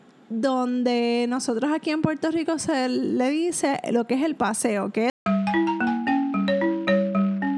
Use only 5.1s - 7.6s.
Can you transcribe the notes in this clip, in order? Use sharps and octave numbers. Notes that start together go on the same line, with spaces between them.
G3 E5
G#5
E4
A#5
A#3
G#5
C#4 G5
G3
C#5
E4
G3 C#5
G3
C#4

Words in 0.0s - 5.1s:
donde nosotros aquí en Puerto Rico se le dice lo que es el paseo, que